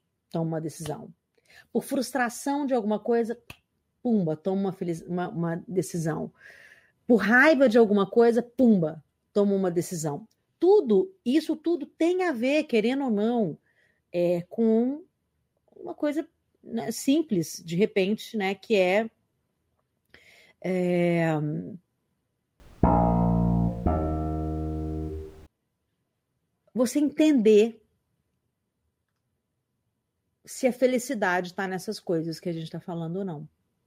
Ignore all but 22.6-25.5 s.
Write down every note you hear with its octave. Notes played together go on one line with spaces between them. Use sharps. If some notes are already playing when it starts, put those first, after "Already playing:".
A#1
D#2